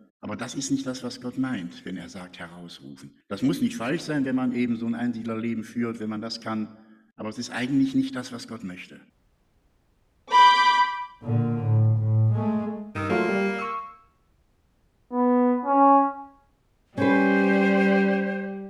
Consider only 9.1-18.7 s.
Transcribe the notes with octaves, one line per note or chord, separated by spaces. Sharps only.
B5 D6 G6
A#2 D3
A2
A2
G#3 A3
G2 D#3 E6
F#3 A3 A#3 F4
G3
C#6 E6
B3
C#4
G3 C#4 B4 C5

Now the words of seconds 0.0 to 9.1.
Aber das ist nicht das, was Gott meint, wenn er sagt, herausrufen. Das muss nicht falsch sein, wenn man eben so ein Einsiedlerleben führt, wenn man das kann. Aber es ist eigentlich nicht das, was Gott möchte.